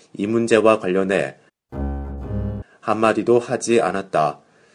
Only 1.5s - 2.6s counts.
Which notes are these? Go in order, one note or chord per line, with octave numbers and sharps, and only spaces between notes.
C#2
C2 G#2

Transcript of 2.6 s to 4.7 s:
한마디도 하지 않았다.